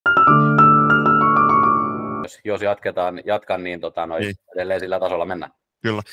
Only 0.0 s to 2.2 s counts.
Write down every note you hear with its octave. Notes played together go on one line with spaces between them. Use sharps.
F6
E6
D3 A3 D6
E6
F6
E6
C#6
D6
C#6
D6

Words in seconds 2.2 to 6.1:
jos, jos jatketaan, jatkan, niin, tota no, niin edelleen sillä tasolla mennään. Kyllä,